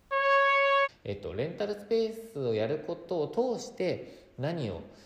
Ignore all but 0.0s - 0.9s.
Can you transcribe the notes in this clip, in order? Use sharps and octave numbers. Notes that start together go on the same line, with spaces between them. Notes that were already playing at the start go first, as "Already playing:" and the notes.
C#5